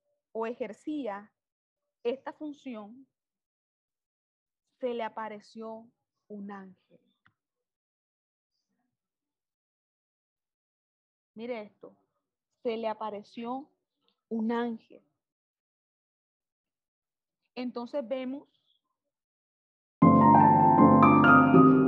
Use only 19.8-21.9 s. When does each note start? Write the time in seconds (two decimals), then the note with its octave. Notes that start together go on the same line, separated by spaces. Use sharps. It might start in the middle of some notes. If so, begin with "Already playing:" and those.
20.02 G2 D3 A3 C4 C6
20.21 A#5
20.35 G5
20.40 A5
20.60 A5
20.78 G2 D3 A3 C4 C6
21.03 D6
21.24 F6
21.28 D#6
21.54 C3 D#3 G3 D#6